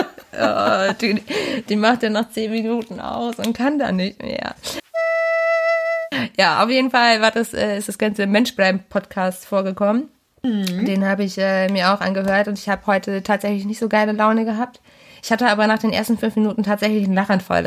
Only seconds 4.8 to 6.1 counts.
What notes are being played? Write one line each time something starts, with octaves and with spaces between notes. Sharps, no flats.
E5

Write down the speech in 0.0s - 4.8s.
oh, die, die macht er nach zehn Minuten aus und kann dann nicht mehr.